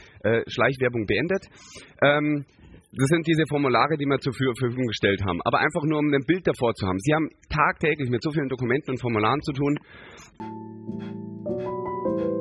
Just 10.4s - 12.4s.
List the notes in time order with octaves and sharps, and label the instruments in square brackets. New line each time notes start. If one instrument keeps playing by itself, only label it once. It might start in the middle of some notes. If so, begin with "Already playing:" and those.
Already playing: [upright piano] A2 F#3 A5
A2 E3 G3
B2 F#3 D5
B5
B5
A2 E3 G3 C5
B4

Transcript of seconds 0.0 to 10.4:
äh, Schleichwerbung beendet. Ähm, das sind diese Formulare, die wir zur Verfügung gestellt haben. Aber einfach nur, um ein Bild davor zu haben. Sie haben tagtäglich mit so vielen Dokumenten und Formularen zu tun.